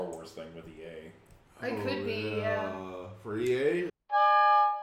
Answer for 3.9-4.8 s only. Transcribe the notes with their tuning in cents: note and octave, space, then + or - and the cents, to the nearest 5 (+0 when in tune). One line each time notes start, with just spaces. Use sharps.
D5 +35 G#5 +0